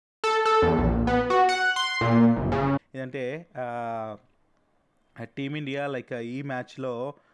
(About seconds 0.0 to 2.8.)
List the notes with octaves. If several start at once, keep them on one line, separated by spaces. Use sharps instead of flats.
A4
A4
E2
A#1
B3
F#4
F#5
C6
A#2
G1
C#3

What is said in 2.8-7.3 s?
ఏంటంటే టీమిండియా లైక్ ఈ మ్యాచ్లో